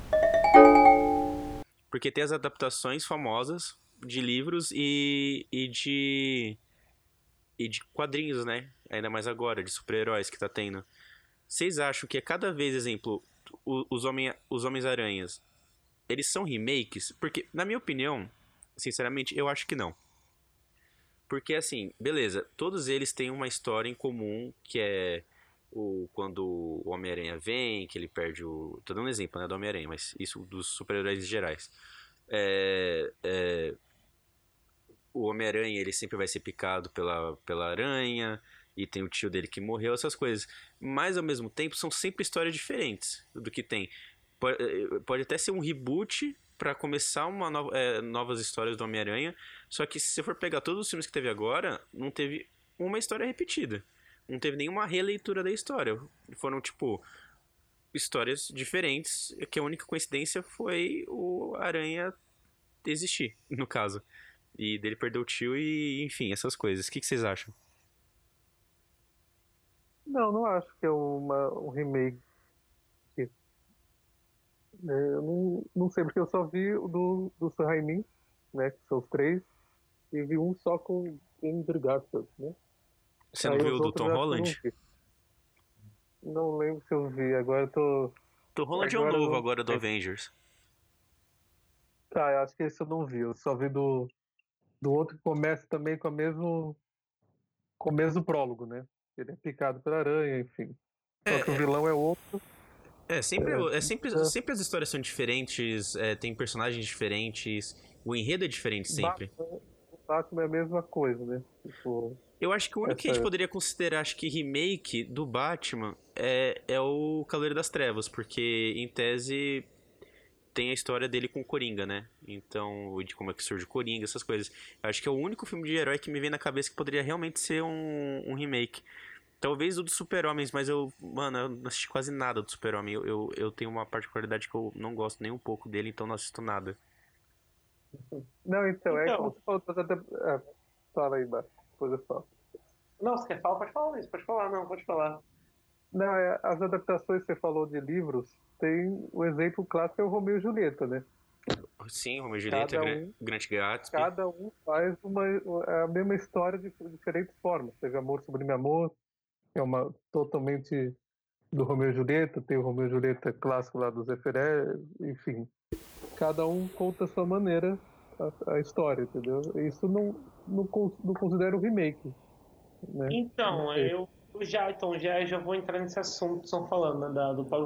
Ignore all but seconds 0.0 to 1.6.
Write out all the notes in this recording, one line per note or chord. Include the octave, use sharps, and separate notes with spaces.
D#5
E5
E5
G#5
D4 F4 A4 C#5 G5
G#5
G#5
G5